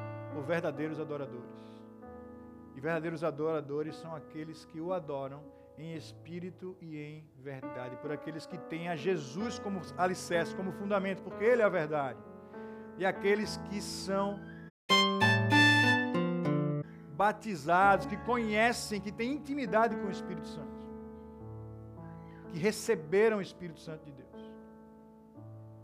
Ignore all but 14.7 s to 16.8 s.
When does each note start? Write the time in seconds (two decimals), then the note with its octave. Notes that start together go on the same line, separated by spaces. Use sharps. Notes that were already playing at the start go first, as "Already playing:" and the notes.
14.90 G3 C6
15.21 A2 A5
15.52 D4 A5
15.84 B3
16.14 F3
16.45 D3